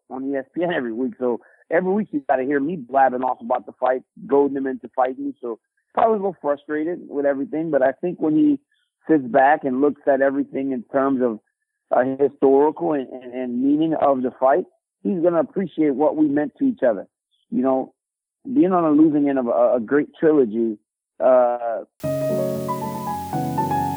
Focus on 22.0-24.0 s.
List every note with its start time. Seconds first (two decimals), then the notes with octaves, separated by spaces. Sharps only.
22.04 C#3 D#5
22.21 D#5
22.29 F#3 A3
22.38 C#5
22.55 C#3 D#5
22.68 B5
22.81 F#3 A3 A5
22.94 A5
23.07 F#2 G#5
23.33 C#3 E3 G#3 B3 F#5
23.57 F#2 A5
23.71 G#5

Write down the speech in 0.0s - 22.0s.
on ESPN every week, so every week you got to hear me blabbing off about the fight, goading him into fighting. So probably a little frustrated with everything, but I think when he sits back and looks at everything in terms of uh, historical and, and, and meaning of the fight, he's going to appreciate what we meant to each other. You know, being on a losing end of a, a great trilogy, uh,